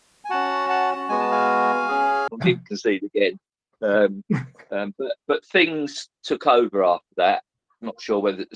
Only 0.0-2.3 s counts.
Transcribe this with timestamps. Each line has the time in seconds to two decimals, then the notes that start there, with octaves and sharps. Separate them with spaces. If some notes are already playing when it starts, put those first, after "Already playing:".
0.25 G#5
0.30 C#4 F#4 F#5 A5
0.69 F#5 A5
1.09 G#3 B3 F#4 G#5
1.20 A5
1.31 F5 G#5
1.88 C#4 G#4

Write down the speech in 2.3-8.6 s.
we didn't concede again. Um, um, but, but things took over after that. I'm not sure whether to